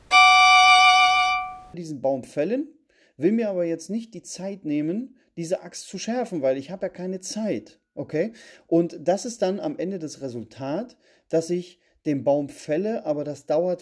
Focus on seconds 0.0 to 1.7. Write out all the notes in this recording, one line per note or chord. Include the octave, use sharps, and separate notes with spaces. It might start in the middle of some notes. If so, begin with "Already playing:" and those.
F#5 D6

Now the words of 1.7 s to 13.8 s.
diesen Baum fällen will mir aber jetzt nicht die Zeit nehmen, diese Axt zu schärfen, weil ich habe ja keine Zeit. Okay? Und das ist dann am Ende das Resultat, dass ich den Baum fälle, aber das dauert